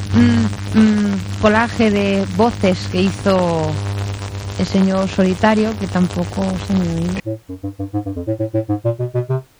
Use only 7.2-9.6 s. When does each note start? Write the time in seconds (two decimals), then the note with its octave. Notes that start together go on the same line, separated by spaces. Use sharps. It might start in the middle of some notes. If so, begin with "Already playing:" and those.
7.26 A2
7.49 F#2
7.63 G2
7.79 G2
7.94 G#2
8.06 G2
8.16 F2
8.27 A2
8.40 A2
8.54 A2
8.69 G#2
8.85 A#2
9.00 B2
9.15 B2
9.30 C3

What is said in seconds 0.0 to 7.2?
mm, mm, colaje de voces que hizo el señor solitario, que tampoco se me oía.